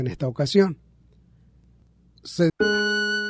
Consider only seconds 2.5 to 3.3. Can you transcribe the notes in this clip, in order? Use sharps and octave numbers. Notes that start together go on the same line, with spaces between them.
G#3 F#6